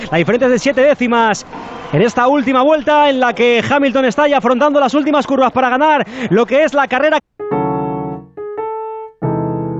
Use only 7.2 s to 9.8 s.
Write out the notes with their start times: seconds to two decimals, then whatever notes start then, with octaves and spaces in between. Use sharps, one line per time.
7.39 G#4
7.51 D#2 C#3 F#3 C#4 E4 A4
8.37 G#4
8.58 A4
9.22 E2 C3 E3 G#3 D#4 A4